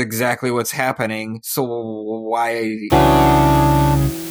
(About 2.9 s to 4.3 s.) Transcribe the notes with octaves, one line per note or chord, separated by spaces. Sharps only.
C2 C#3 E3 F#3 D4